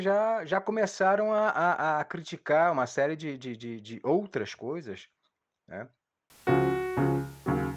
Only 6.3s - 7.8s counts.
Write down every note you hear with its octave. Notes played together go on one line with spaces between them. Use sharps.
C#2 C#3 F3 F#4
C#2 C#3 F3
D#2 C#3 F#3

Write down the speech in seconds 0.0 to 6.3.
já, já começaram a, a, a criticar uma série de, de, de, de, outras coisas, né?